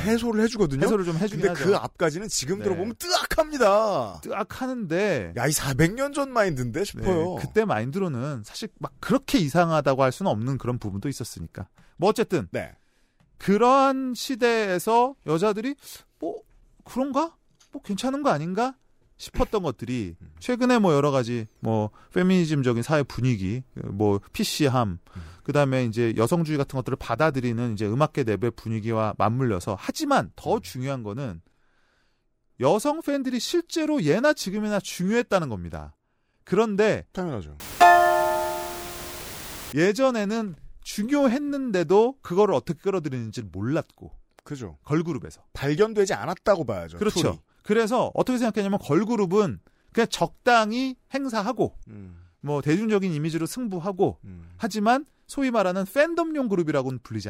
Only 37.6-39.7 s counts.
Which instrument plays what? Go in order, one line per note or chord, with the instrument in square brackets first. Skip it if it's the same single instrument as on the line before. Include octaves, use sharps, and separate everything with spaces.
[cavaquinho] F4 D#5 A5